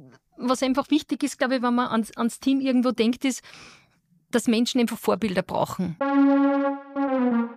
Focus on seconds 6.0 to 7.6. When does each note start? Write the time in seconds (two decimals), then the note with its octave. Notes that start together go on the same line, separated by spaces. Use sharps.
6.01 C#4
6.96 C#4
7.07 C4
7.19 B3
7.31 A#3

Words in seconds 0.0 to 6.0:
was einfach wichtig ist, glaube ich, wenn man ans, ans Team irgendwo denkt, ist, dass Menschen einfach Vorbilder brauchen.